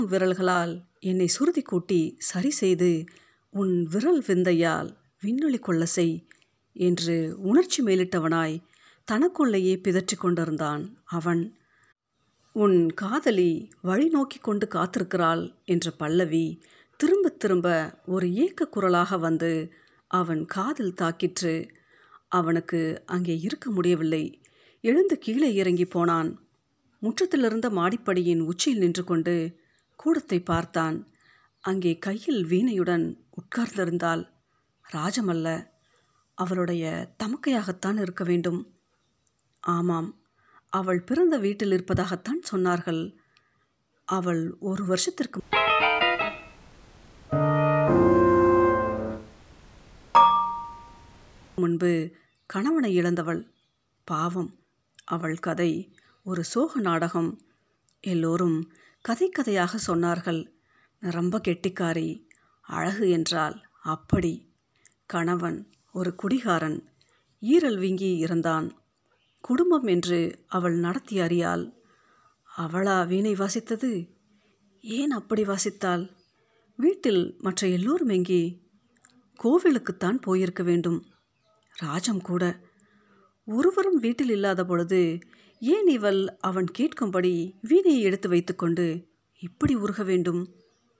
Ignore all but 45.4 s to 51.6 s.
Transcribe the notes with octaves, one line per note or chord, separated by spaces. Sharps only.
G#4 A#4 C5 E5
A4 D#5
D#4 A4 F5 G5 B5
F4 B4 D#5 F5
G#3 D#4 G#4 E5
D3 D4 A#4 D#5
B1 F#2 A2 F4 C5
A#5 D6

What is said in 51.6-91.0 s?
முன்பு கணவனை இழந்தவள். பாவம். அவள் கதை. ஒரு சோக நாடகம். எல்லோரும் கதை கதையாக சொன்னார்கள். ரொம்ப கெட்டிக்காரி. அழகு என்றால் அப்படி. கணவன் ஒரு குடிகாரன். ஈரல் வீங்கி இருந்தான். குடும்பம் என்று அவள் நடத்தி அறியாள். அவளா வீணை வாசித்தது? ஏன் அப்படி வாசித்தாள்? வீட்டில் மற்ற எல்லோரும் எங்கே? கோவிலுக்குத்தான் போயிருக்க வேண்டும். ராஜம் கூட. ஒருவரும் வீட்டில் இல்லாத பொழுது ஏன் இவள் அவன் கேட்கும்படி வீணையை எடுத்து வைத்துக்கொண்டு இப்படி உருக வேண்டும்?